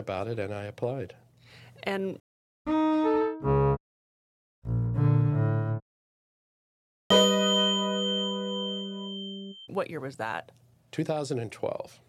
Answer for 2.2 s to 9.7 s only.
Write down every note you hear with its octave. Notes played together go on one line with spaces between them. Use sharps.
D#4
A4
C#2 C#3
A#1
A#2 D3
A2
G3 B4 D#5 G7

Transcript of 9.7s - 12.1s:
what year was that? 2012.